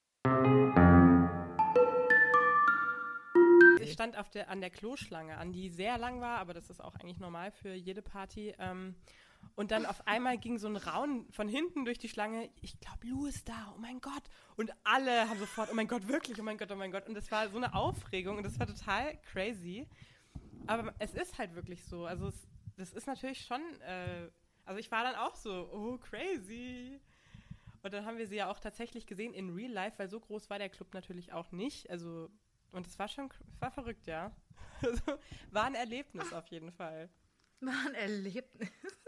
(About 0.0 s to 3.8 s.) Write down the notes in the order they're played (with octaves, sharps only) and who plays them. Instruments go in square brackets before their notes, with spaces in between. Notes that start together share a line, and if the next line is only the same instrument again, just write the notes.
[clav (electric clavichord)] C3
G#4
F2
[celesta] A5
B4
A6
D6
F6
F4
G6